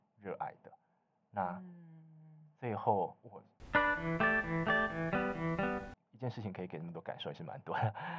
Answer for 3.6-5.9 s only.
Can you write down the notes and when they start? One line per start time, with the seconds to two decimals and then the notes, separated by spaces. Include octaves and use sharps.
3.75 D4 B4 D5
3.97 E3
4.20 A3 G4 D5
4.44 E3
4.67 A3 G4 D5
4.90 E3
5.13 G3 B3
5.35 E3
5.59 G3 B3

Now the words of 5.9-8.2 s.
一件事情可以给那么多感受也是蛮多的。